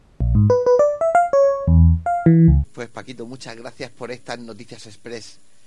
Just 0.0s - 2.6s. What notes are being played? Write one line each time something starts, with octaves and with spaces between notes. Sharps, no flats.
A#1
G#2
B4
B4
D5
E5
F5
C#5
E2
F5
E3
C#2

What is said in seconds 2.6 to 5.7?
Pues Paquito, muchas gracias por estas noticias express.